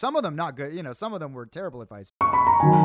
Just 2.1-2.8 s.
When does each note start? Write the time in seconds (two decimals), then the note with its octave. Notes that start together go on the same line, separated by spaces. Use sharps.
2.21 C#6
2.33 B5
2.47 A#5
2.60 D#3 F#3 G#5